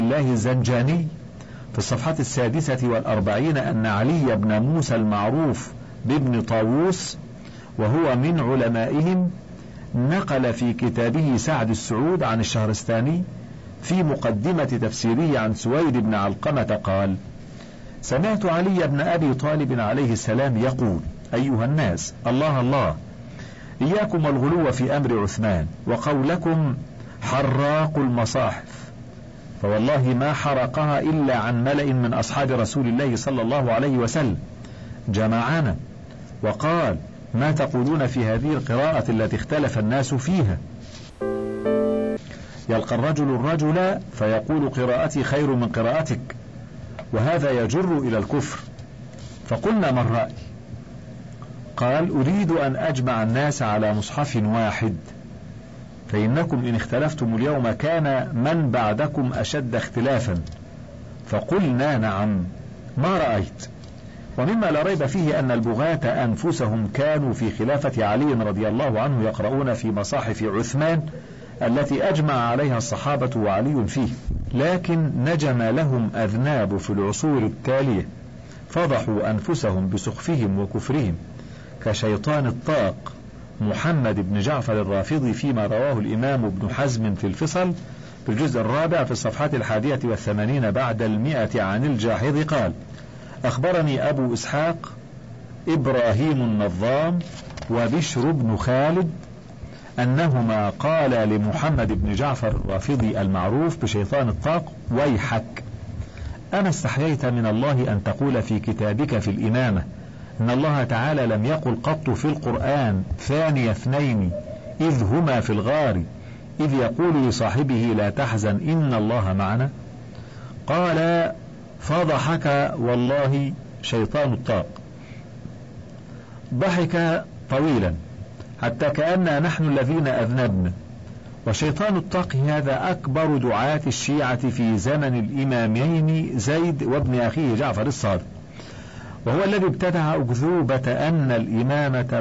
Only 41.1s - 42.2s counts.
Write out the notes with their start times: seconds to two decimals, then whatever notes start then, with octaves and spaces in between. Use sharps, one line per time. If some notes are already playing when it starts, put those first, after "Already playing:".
41.21 A2 G4 C5
41.65 A3 C4 A4 D5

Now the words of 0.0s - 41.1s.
الله الزنجاني. في الصفحة السادسة والأربعين أن علي بن موسى المعروف بابن طاووس وهو من علمائهم نقل في كتابه سعد السعود عن الشهرستاني في مقدمة تفسيره عن سويد بن علقمة قال: سمعت علي بن أبي طالب عليه السلام يقول: أيها الناس الله الله إياكم والغلو في أمر عثمان وقولكم حراق المصاحف فوالله ما حرقها إلا عن ملأ من أصحاب رسول الله صلى الله عليه وسلم. جمعنا وقال ما تقولون في هذه القراءة التي اختلف الناس فيها؟